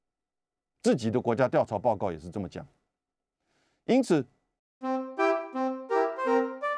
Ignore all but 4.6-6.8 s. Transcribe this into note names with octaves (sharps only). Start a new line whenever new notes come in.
C4
E4 G4 G5
C4
E4 G4 A#4
C5
C4 A#4
D5